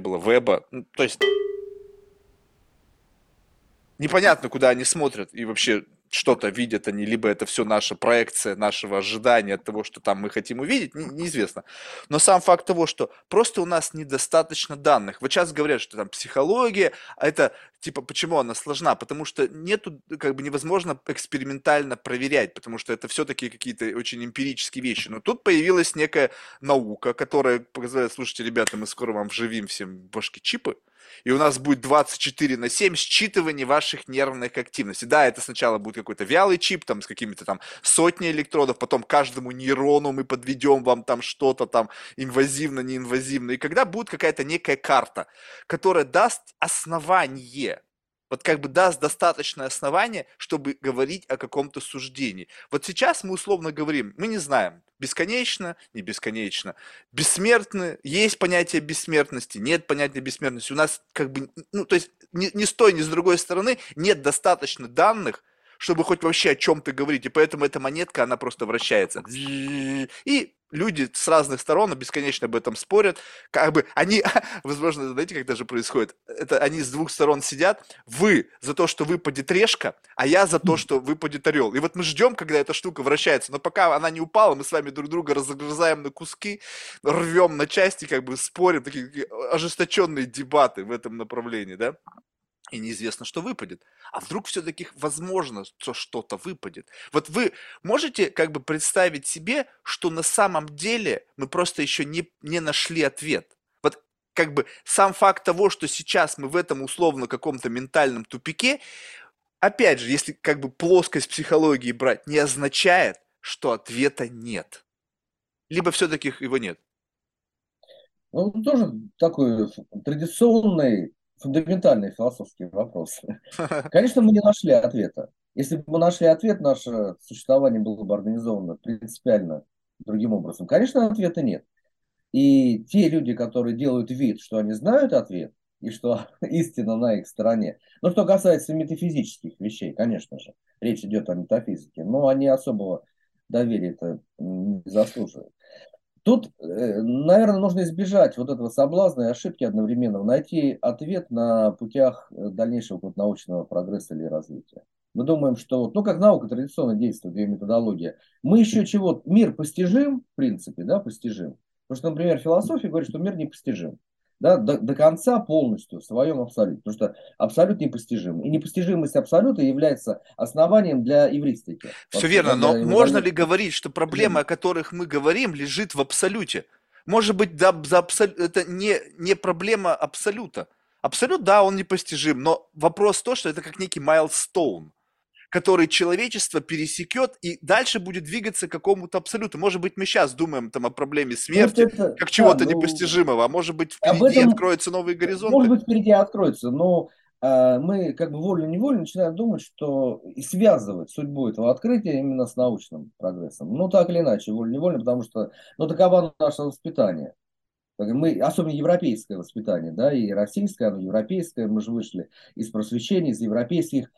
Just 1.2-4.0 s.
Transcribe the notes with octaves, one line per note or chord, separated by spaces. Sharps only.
G4 G#4 B6 G7